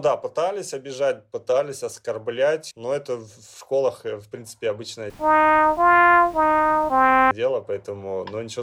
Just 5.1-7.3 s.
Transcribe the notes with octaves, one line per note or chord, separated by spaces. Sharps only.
D#4
F4
D#4
C4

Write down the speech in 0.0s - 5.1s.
да, пытались обижать, пытались оскорблять, но это в школах, э, в принципе, обычное